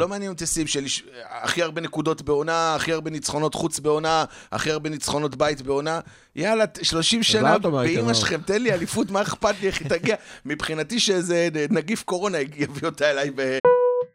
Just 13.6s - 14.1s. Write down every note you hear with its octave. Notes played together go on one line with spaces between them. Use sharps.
B4